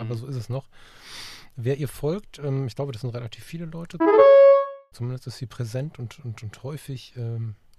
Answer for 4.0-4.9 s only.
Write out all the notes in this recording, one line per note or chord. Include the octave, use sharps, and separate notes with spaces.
E4
G#4
A4
C#5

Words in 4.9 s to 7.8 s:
Zumindest ist sie präsent und, und, und häufig ähm,